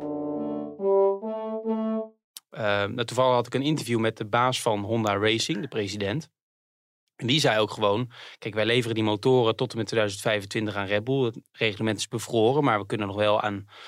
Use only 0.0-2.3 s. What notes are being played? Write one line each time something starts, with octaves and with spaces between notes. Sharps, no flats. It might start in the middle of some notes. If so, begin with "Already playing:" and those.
Already playing: F#2 D3
A3
G3
A3
A3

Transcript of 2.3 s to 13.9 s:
Uh, toevallig had ik een interview met de baas van Honda Racing, de president. En die zei ook gewoon, kijk wij leveren die motoren tot en met 2025 aan Red Bull. Het reglement is bevroren, maar we kunnen nog wel aan